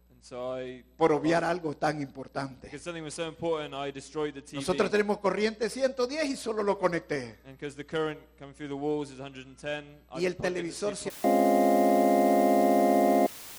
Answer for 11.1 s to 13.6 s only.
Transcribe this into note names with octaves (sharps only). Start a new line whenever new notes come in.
G#3 C4 C#4 F4 D#5 F5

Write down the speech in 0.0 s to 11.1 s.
so I, por obviar algo tan importante. because something was so important, I destroyed the TV. Nosotros tenemos corriente 110 y solo lo conecté. And because the current coming through the walls is 110, I Y el televisor se